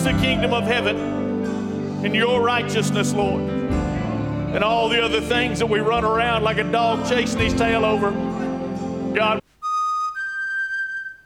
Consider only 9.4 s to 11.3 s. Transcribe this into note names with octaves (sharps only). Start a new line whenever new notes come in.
D#6
G6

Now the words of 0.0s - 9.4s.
the kingdom of heaven and your righteousness, Lord. And all the other things that we run around like a dog chasing his tail over, God,